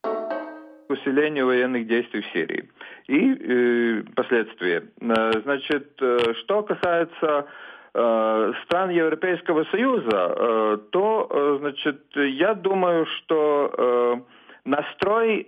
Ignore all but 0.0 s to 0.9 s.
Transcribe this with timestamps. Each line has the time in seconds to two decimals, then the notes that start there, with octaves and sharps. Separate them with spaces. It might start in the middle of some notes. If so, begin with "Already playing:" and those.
0.04 A3 D#4 F#4
0.30 D#4 C5 C#5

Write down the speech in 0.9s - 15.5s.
усилению военных действий в Сирии. И последствия. Значит, что касается стран Европейского Союза, то, значит, я думаю, что настрой